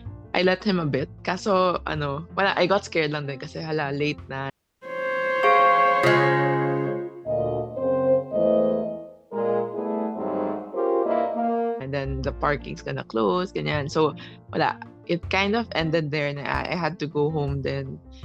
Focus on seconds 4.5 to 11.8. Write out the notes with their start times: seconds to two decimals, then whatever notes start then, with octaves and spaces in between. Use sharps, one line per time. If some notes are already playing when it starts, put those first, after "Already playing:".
4.86 C5 C#5
5.43 G#4 F5 C#6
6.03 C#3 G#3 F4
7.26 D2 A#2 D#5
7.77 F#2 C#3 C4 C5
8.33 E2 E3 G#3 A3 C5 D#5
9.33 A#2 G#3 A#4
9.74 G3 A3 B3 E4 G#4
10.16 D#2 G#2 F#3 G3 A3 C4
10.74 C#4 F4 G4 G#4 A#4 C5
11.06 G2 A#3 E4 D5 D#5
11.36 A#3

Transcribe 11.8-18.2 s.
And then, the parking's gonna close, ganyan. So, wala. It kind of ended there and I, I had to go home then.